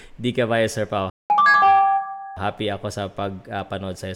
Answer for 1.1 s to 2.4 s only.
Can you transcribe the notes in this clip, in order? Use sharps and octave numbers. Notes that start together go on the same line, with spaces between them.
G#5
D6
G#6
D6
G5